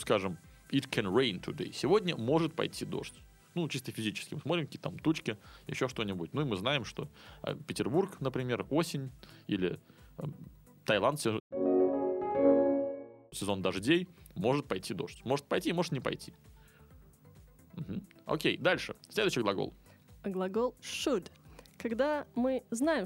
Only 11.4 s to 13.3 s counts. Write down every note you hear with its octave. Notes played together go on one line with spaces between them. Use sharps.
C#3 A#3 F#4 C#5
D#5
C#5
G#4
G#4
A#2 A#3 C#4 C#5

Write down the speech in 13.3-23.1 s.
сезон дождей, может пойти дождь. Может пойти, может не пойти. Мгм. Окей, дальше. Следующий глагол. Глагол should. Когда мы знаем,